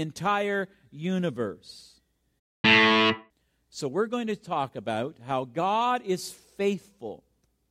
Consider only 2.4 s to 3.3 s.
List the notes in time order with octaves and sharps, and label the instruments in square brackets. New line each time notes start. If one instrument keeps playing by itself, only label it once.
[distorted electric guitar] A2